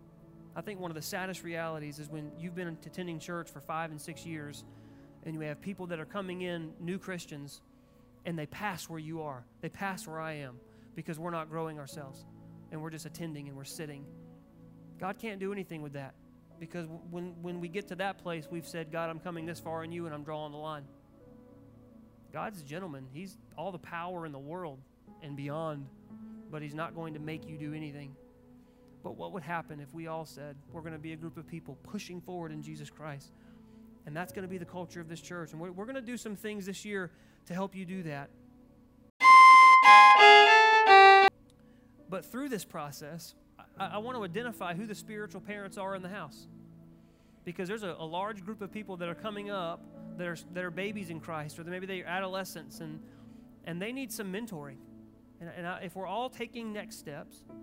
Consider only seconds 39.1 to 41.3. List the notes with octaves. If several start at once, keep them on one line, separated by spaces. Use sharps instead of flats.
C6
G#5 C6
G#4 F5
A4
G4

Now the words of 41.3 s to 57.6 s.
But through this process, I, I want to identify who the spiritual parents are in the house because there's a, a, large group of people that are coming up that are, that are babies in Christ, or maybe they're adolescents, and, and they need some mentoring. And, and I, if we're all taking next steps,